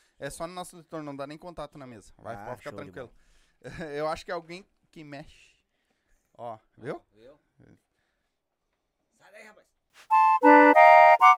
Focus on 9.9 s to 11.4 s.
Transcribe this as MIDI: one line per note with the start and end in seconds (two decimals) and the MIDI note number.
10.11 10.36 81
10.11 10.36 84
10.43 10.72 62
10.43 10.72 71
10.43 10.72 81
10.43 10.72 82
10.75 11.14 75
10.75 11.14 77
10.75 11.14 79
10.75 11.14 82
11.21 11.31 78
11.21 11.31 82
11.21 11.31 84
11.21 11.31 86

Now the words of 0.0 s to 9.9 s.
É. só no nosso retorno, não dá nem contato na mesa. Vai, Ah, pode ficar tranquilo. Eu acho que é alguém que mexe. Ó, viu? Viu? Sai daí, rapaz.